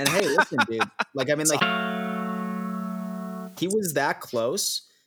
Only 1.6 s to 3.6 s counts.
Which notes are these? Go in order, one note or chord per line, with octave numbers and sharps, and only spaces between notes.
F#3 A3 F5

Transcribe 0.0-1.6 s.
And hey, listen, dude. Like I mean, like awesome.